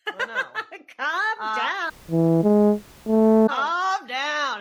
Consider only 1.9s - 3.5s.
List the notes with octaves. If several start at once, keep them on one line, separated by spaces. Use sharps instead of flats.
E3
G#3
A3